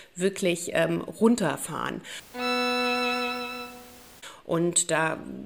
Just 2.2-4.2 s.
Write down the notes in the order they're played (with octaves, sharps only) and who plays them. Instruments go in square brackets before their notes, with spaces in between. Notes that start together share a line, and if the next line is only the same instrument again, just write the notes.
[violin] B3 E6